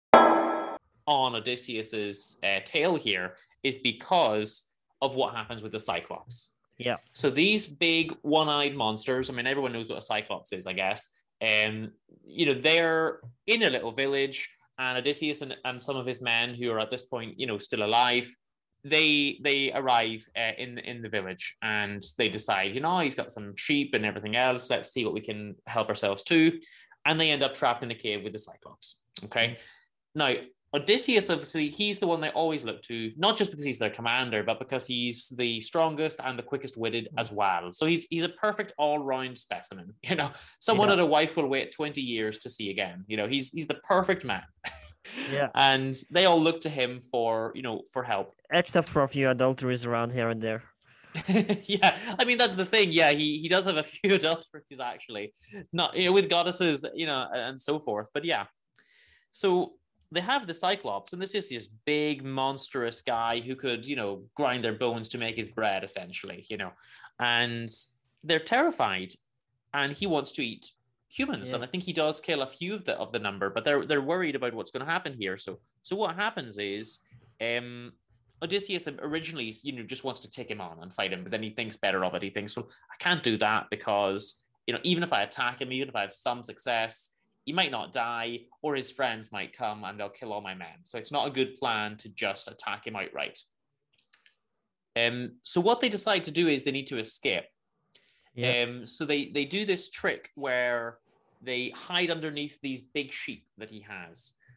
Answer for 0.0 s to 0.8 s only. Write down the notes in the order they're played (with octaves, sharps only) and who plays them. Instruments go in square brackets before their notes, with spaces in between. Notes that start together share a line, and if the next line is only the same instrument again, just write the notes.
[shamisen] E4